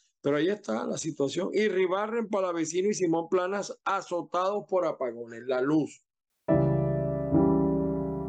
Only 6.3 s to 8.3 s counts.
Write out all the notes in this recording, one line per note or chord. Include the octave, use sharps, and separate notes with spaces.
C#2 C#3 E3 G3 D5 E5
C#2 C#3 E3 G3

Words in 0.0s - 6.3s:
pero ahí está la situación. Y Ribarren, Palavecino y Simón Planas azotados por apagones. La luz.